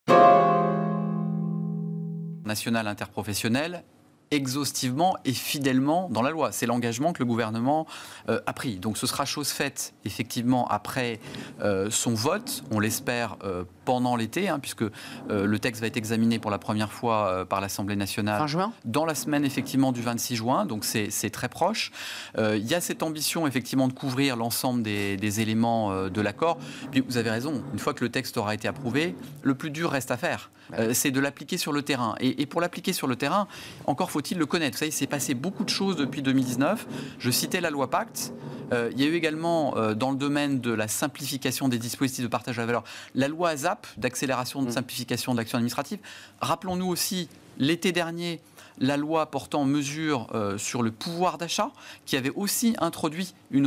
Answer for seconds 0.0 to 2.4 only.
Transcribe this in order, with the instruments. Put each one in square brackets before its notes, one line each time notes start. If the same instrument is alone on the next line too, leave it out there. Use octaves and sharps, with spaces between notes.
[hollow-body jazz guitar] E3 G#3 F4 G4 C5 C#5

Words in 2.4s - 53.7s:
national interprofessionnel exhaustivement et fidèlement dans la loi. C'est l'engagement que le gouvernement euh, a pris. Donc ce sera chose faite, effectivement, après euh, son vote, on l'espère euh, pendant l'été, hein, puisque le texte va être examiné pour la première fois par l'Assemblée nationale. Fin juin Dans la semaine, effectivement, du 26 juin, donc c'est très proche. Il y a cette ambition, effectivement, de couvrir l'ensemble des, des, éléments de l'accord. Puis vous avez raison, une fois que le texte aura été approuvé, le plus dur reste à faire. C'est de l'appliquer sur le terrain. Et, et pour l'appliquer sur le terrain, encore faut-il le connaître. Vous savez, il s'est passé beaucoup de choses depuis 2019. Je citais la loi Pacte. Euh, il y a eu également, euh, dans le domaine de la simplification des dispositifs de partage de la valeur, la loi ASAP, d'accélération de mmh. simplification de l'action administrative. Rappelons-nous aussi, l'été dernier, la loi portant mesures euh, sur le pouvoir d'achat, qui avait aussi introduit une